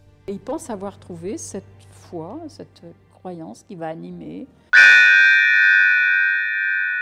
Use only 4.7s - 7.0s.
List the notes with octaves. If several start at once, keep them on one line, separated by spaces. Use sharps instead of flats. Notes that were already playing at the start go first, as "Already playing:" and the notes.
F#6 G6 A6 A#6 D7 D#7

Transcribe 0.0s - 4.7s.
ils pensent avoir trouvé cette foi, cette croyance qui va animer